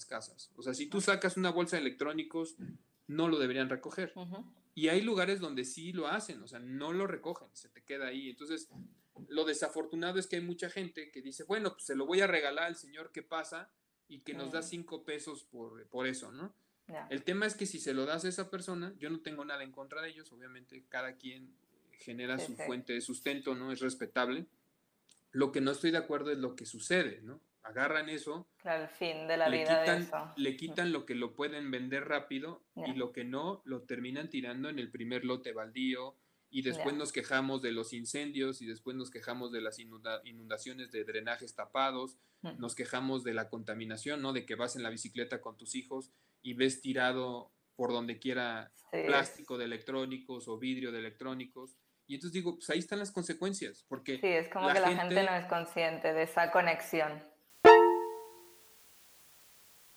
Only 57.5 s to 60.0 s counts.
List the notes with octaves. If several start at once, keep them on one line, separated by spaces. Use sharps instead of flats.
F4 A4 A5 A#5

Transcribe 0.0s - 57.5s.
casas. O sea, si tú sacas una bolsa de electrónicos, no lo deberían recoger. Y hay lugares donde sí lo hacen, o sea, no lo recogen, se te queda ahí. Entonces, lo desafortunado es que hay mucha gente que dice, bueno, pues se lo voy a regalar al señor que pasa y que nos da cinco pesos por, por eso, ¿no? El tema es que si se lo das a esa persona, yo no tengo nada en contra de ellos, obviamente cada quien genera su fuente de sustento, ¿no? Es respetable. Lo que no estoy de acuerdo es lo que sucede, ¿no? Agarran eso. Claro, el fin de la le vida quitan, Le quitan lo que lo pueden vender rápido y lo que no lo terminan tirando en el primer lote baldío y después nos quejamos de los incendios y después nos quejamos de las inundaciones de drenajes tapados, nos quejamos de la contaminación, ¿no? De que vas en la bicicleta con tus hijos y ves tirado por donde quiera plástico de electrónicos o vidrio de electrónicos. Y entonces digo, pues ahí están las consecuencias, porque... Sí, es como que la gente no es consciente de esa conexión.